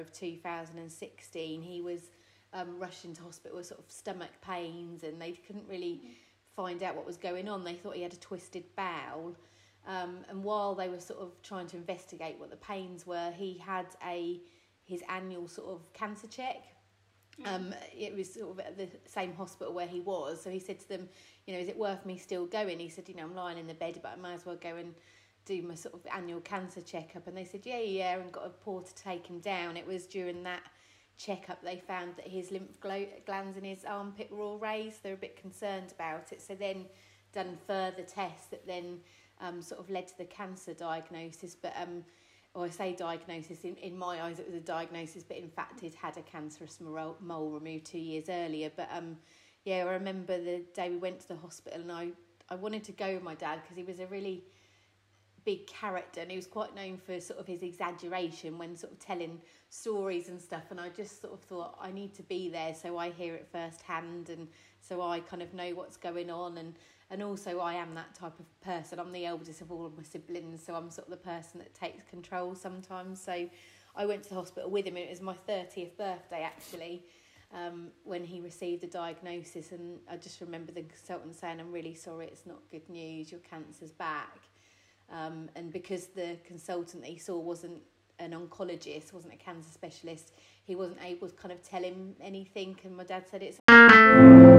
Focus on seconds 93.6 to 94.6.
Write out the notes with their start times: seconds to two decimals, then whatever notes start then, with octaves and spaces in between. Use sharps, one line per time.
93.68 A#3
93.89 A3
94.09 A2 F3 C4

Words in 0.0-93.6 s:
of two thousand and sixteen. He was um, rushed into hospital with sort of stomach pains, and they couldn't really find out what was going on. They thought he had a twisted bowel. Um, and while they were sort of trying to investigate what the pains were, he had a his annual sort of cancer check. Mm. Um, it was sort of at the same hospital where he was. So he said to them, you know, is it worth me still going? He said, you know, I'm lying in the bed, but I might as well go and do my sort of annual cancer checkup. And they said, yeah, yeah, and got a porter to take him down. It was during that checkup they found that his lymph glands in his armpit were all raised. They were a bit concerned about it. So then done further tests that then um, sort of led to the cancer diagnosis. But um, I say diagnosis, in, in my eyes it was a diagnosis, but in fact he'd had a cancerous mole removed two years earlier. But um, yeah, I remember the day we went to the hospital and I, I wanted to go with my dad because he was a really big character and he was quite known for sort of his exaggeration when sort of telling stories and stuff and I just sort of thought I need to be there so I hear it firsthand and so I kind of know what's going on and and also I am that type of person. I'm the eldest of all of my siblings, so I'm sort of the person that takes control sometimes. So I went to the hospital with him. and It was my 30th birthday actually. Um, when he received the diagnosis, and I just remember the consultant saying, "I'm really sorry, it's not good news. Your cancer's back." Um, and because the consultant that he saw wasn't an oncologist, wasn't a cancer specialist, he wasn't able to kind of tell him anything. And my dad said, "It's